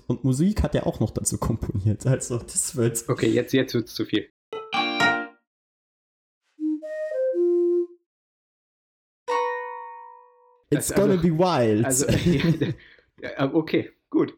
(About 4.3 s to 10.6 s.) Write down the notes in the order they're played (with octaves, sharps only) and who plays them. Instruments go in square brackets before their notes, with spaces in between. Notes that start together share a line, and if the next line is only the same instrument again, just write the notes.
[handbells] A4
[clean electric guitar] A#3 D4 F4 [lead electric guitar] G5 [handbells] C#6 D6
[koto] A#4 [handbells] F5 A#5 C6
[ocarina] D#4
D#5
C5
F4
[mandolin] B4 A#5 C#6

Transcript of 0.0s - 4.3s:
Und Musik hat er auch noch dazu komponiert. Also das wird. Okay, jetzt, jetzt wird's zu viel.